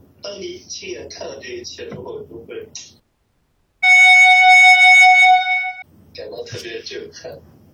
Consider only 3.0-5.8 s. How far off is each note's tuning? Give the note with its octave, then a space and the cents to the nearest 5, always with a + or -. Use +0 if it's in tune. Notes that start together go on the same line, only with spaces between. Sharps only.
F#5 +0